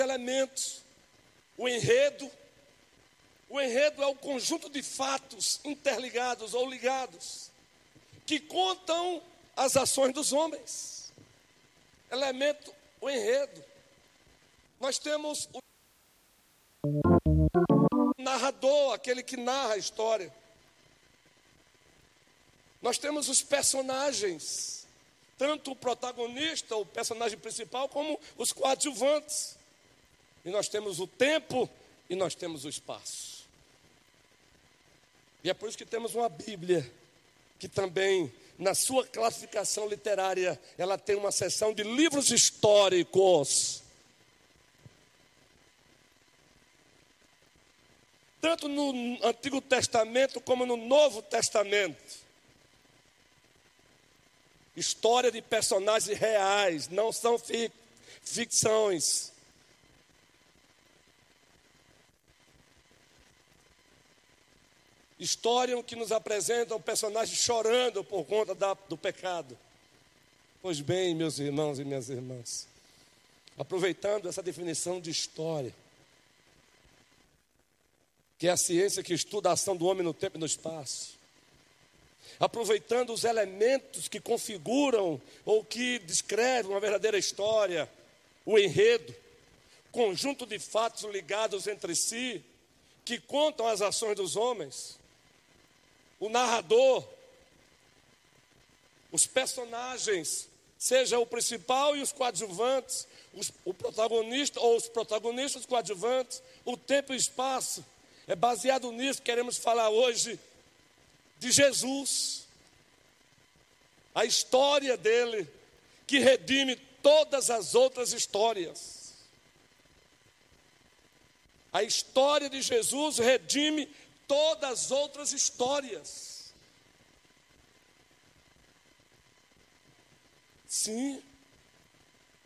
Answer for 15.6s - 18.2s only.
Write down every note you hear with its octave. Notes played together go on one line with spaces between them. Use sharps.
D3
F#2 E3 F3 A3 C4 F4
D#2 D#3
F3 F4 F#4
D3 F3 A3 C#4
B3 D4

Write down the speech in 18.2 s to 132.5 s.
narrador, aquele que narra a história. Nós temos os personagens, tanto o protagonista, o personagem principal, como os coadjuvantes. E nós temos o tempo e nós temos o espaço. E é por isso que temos uma Bíblia que também, na sua classificação literária, ela tem uma seção de livros históricos. Tanto no Antigo Testamento como no Novo Testamento. História de personagens reais, não são ficções. História que nos apresenta um personagem chorando por conta da, do pecado. Pois bem, meus irmãos e minhas irmãs, aproveitando essa definição de história, que é a ciência que estuda a ação do homem no tempo e no espaço, aproveitando os elementos que configuram ou que descrevem uma verdadeira história, o enredo, conjunto de fatos ligados entre si, que contam as ações dos homens, o narrador, os personagens, seja o principal e os coadjuvantes, os, o protagonista ou os protagonistas, os coadjuvantes, o tempo e o espaço. É baseado nisso que queremos falar hoje de Jesus. A história dele que redime todas as outras histórias. A história de Jesus redime todas as outras histórias. Sim.